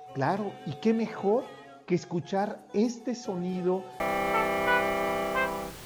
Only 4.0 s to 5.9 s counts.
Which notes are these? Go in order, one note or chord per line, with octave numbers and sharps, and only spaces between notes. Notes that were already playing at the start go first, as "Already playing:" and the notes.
Already playing: C3 E3 G3
A4
B4
C5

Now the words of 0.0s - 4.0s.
Claro, y qué mejor que escuchar este sonido,